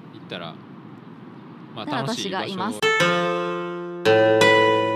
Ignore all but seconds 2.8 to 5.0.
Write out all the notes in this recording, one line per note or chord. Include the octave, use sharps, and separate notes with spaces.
A4
F3
A2
B4